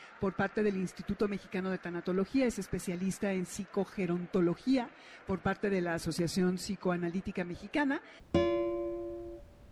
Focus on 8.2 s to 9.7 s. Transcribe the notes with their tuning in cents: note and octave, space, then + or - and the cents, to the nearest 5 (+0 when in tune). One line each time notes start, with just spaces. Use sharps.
F4 -25 D5 -40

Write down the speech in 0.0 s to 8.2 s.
por parte del Instituto Mexicano de Tanatología, es especialista en psicogerontología por parte de la Asociación Psicoanalítica Mexicana,